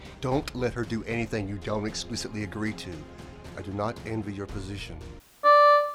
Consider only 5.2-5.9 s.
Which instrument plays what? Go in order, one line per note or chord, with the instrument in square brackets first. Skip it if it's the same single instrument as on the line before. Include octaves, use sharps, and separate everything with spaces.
[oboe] D5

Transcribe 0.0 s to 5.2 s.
Don't let her do anything you don't explicitly agree to. I do not envy your position.